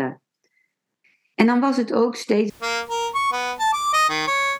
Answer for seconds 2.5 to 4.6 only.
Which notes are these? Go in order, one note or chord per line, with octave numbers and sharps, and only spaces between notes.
A#3
A#4
C#6
B3
A5
D6
D#5
D#3
C#5